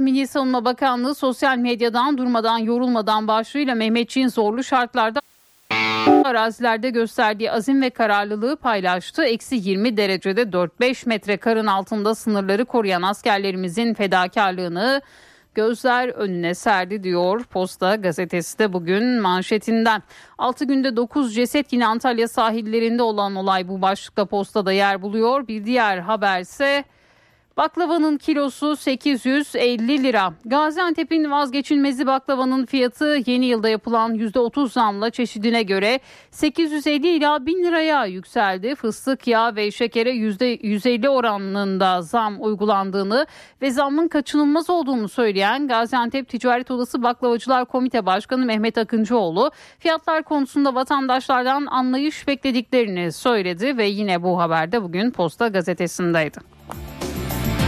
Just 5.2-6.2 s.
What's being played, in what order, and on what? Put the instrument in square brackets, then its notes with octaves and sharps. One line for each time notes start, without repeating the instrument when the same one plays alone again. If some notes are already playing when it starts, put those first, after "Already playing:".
[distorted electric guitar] A2
[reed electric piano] D4 G#4 [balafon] F#4 F#5 G5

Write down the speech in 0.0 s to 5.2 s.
Milli Savunma Bakanlığı sosyal medyadan durmadan yorulmadan başlığıyla Mehmetçiğin zorlu şartlarda